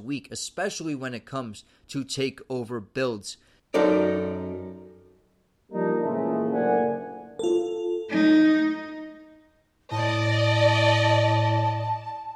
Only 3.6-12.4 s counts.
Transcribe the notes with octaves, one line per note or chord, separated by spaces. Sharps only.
F#2 D#4 A4 D5
F3 G3 A#3 D4 D#4
A#2 C#3 E3 F3 G#3 A3
F#1 D2 A#3 D5 F#5 G#5
F4 A4
D#4
A2 D5 D#5 A5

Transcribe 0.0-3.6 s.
week, especially when it comes to takeover builds.